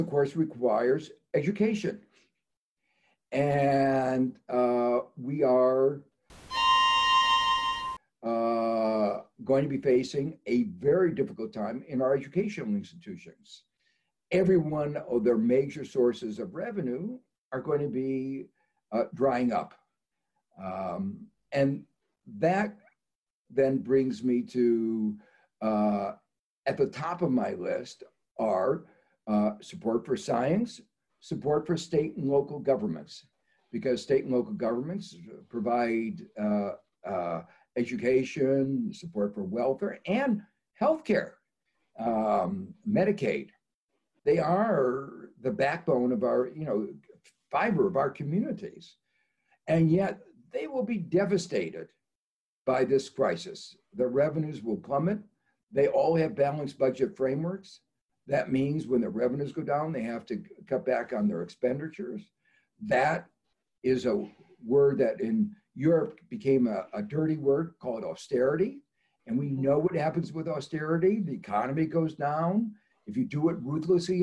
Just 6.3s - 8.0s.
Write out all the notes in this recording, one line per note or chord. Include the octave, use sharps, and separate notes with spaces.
A#5 C6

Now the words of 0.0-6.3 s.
of course, requires education. And uh, we are